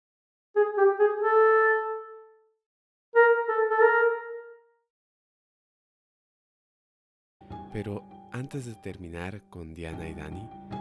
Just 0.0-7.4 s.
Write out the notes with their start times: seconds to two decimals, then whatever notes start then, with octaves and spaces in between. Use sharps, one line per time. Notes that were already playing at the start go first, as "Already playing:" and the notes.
0.56 G#4
0.78 G4
0.99 G#4
1.21 A4
3.16 A#4
3.48 A4
3.70 A4
3.82 A#4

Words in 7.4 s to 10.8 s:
pero antes de terminar con Diana y Dani,